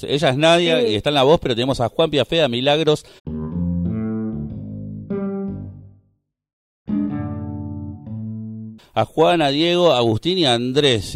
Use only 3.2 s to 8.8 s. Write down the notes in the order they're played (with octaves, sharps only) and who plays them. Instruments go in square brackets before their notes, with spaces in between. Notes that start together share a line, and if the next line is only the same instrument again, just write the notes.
[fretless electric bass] D#2
F2
A2
D2
G#1
G3
G1
D#1 G#3 C#4 D4
F#2 A2 D3
A2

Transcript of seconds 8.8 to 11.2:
a Juan, a Diego, a Agustín y a Andrés.